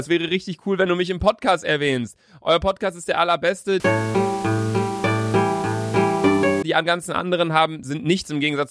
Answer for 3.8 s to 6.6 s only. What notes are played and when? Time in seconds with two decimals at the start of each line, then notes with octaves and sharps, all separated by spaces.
3.84 A2 C#5
4.15 G3
4.44 A2
4.75 G3
5.04 A2 D5
5.34 E3 G3
5.64 A2
5.94 E3 G3
6.24 G2 D5
6.43 C#5